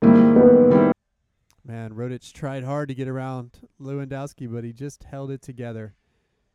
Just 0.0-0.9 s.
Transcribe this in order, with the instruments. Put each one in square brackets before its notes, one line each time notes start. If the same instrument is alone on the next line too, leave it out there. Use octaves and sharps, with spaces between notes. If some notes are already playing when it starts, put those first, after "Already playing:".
[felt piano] G#2 D#3 G3 C4 E4 [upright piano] A#3
[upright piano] B3
[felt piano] D#3 G3 C4 E4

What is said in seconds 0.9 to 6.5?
Man, Rotich tried hard to get around Lewandowski, but he just held it together.